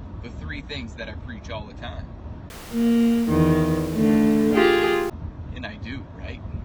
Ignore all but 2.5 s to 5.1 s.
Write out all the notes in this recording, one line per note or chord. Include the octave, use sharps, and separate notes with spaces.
A#3
E2 D#3
D3 A3
F4 G4 G#4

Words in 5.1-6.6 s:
And I do, right?